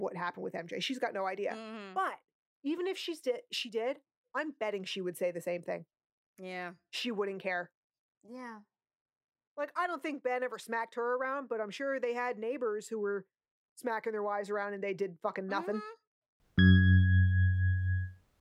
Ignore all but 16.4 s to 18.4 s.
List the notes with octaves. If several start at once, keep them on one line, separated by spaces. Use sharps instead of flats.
F#2 G#6